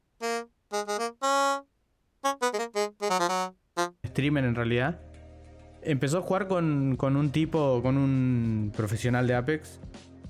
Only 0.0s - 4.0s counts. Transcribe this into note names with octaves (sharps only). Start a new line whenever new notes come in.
A#3
G#3
G#3
A#3
C#4
C#4
B3
G#3
A#3
G#3
G#3
F#3
F3
F#3
F3